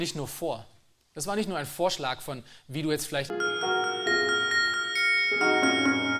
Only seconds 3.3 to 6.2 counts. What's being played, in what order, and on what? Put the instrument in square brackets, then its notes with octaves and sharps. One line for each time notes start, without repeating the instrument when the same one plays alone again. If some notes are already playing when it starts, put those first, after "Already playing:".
Already playing: [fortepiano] F4 G#4
[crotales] F6
[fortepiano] F#4 A#4 [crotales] F6
[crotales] F6
[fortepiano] F4 G#4 [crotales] A#6
[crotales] F6
A#6
F6
C#7
C#7
[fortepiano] G#4
[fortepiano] D#4 F#4 [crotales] F6
[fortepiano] C#4 F4 [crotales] F6
[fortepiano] C#4 [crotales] F6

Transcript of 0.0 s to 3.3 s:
nicht nur vor. Das war nicht nur ein Vorschlag von, wie du jetzt vielleicht